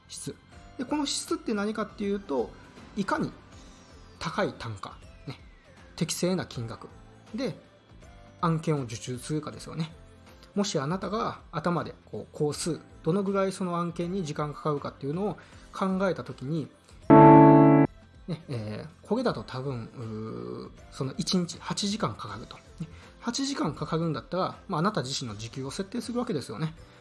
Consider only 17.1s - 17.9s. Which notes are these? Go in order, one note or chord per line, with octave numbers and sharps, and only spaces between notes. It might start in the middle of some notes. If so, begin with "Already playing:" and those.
Already playing: D3 A3 C#4 E4